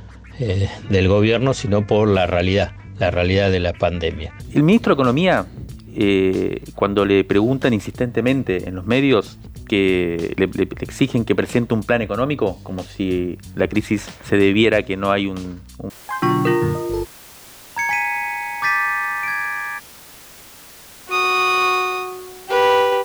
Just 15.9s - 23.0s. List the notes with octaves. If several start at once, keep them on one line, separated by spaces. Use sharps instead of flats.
G#5 C6 G6
B2 D3 F#3 D4 F4 C#6
F4 A#4
F#2 A#2 D3
D#5
G1 A4
A#5 G#6 C#7
G#5 B6 D#7
D6 G6 A6 B6 D#7
G#6 D7
F#4 D#6
G4 B4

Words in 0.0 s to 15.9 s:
del gobierno, sino por la realidad, la realidad de la pandemia. El ministro de Economía, eh, cuando le preguntan insistentemente en los medios que le, exigen que presente un plan económico, como si la crisis se debiera a que no hay un,